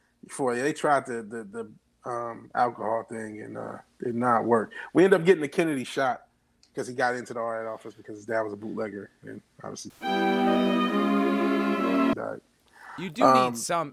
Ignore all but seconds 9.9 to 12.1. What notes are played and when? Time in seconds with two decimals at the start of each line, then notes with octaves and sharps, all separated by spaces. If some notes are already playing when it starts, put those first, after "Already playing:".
10.02 G3 B3 E4 G5
10.46 D#5
10.92 G#3 C#4 F4
11.34 E5
11.79 G3 A#3 C#4 F4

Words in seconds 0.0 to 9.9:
before they tried to the, the um, alcohol thing and uh, did not work. We ended up getting the Kennedy shot because he got into the RIT office because his dad was a bootlegger and obviously